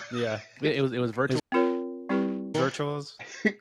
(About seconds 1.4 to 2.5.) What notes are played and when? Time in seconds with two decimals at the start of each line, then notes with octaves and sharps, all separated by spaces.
1.52 C4 F4 A#4 C#5
2.09 G3 C4 E4 G4 B4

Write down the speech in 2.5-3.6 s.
It was virtuals.